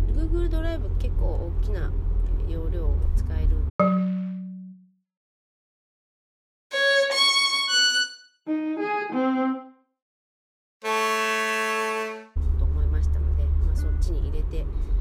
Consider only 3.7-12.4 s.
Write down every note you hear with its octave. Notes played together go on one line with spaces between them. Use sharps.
F#3
C#5
C#6
F#6
D#4
G#4
C4
A3 A4 C#5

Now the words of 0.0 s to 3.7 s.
Google ドライブ結構大きな 容量を使える